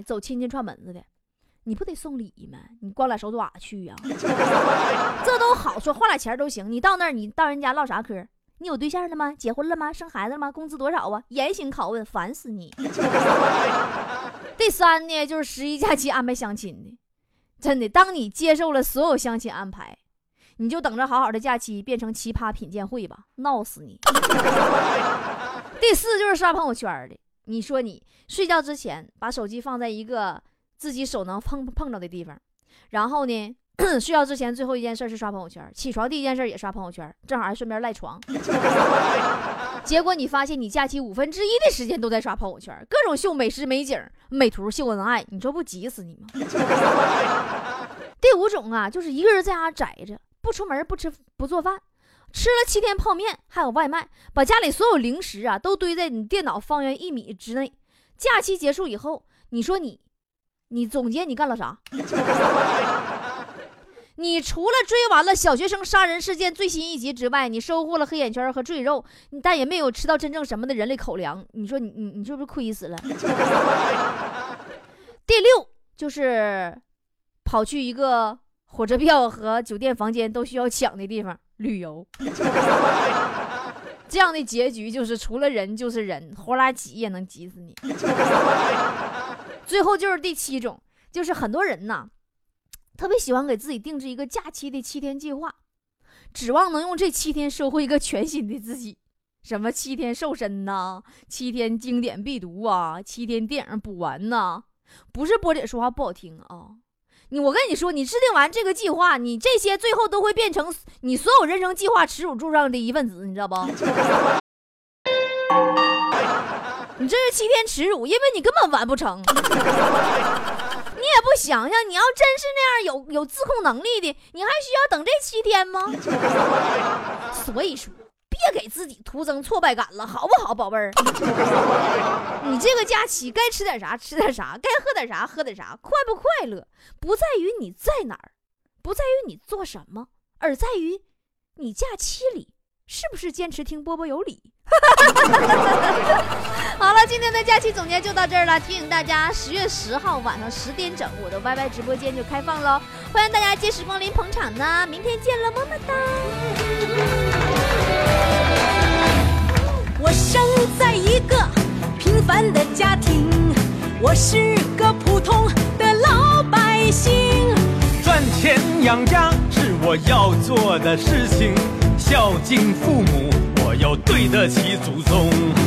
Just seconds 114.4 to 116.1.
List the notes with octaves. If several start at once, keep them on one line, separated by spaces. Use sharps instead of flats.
C5
D#4 G5 C#6
A#5 D6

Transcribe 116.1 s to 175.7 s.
你这是七天耻辱，因为你根本完不成。你也不想想，你要真是那样有有自控能力的，你还需要等这七天吗？所以说，别给自己徒增挫败感了，好不好，宝贝儿？你这个假期该吃点啥吃点啥，该喝点啥喝点啥，快不快乐不在于你在哪儿，不在于你做什么，而在于你假期里是不是坚持听波波有理。哈好了，今天的假期总结就到这儿了。提醒大家，十月十号晚上十点整，我的 YY 直播间就开放喽，欢迎大家届时光临捧场呢。明天见了，么么哒。我生在一个平凡的家庭，我是个普通的老百姓。赚钱养家是我要做的事情，孝敬父母。我要对得起祖宗。